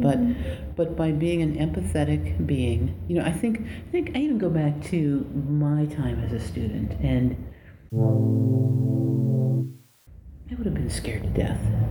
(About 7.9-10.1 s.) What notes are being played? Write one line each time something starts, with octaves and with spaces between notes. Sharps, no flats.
A2 C3